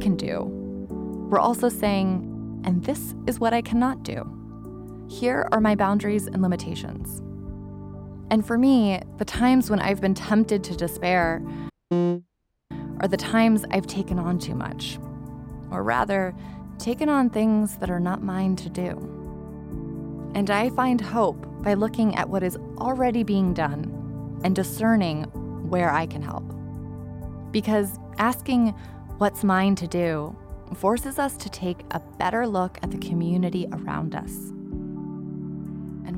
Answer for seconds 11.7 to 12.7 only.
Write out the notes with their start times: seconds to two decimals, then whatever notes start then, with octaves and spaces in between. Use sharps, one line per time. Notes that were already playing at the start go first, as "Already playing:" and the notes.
11.91 F3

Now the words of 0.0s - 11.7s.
can do, we're also saying, And this is what I cannot do. Here are my boundaries and limitations. And for me, the times when I've been tempted to despair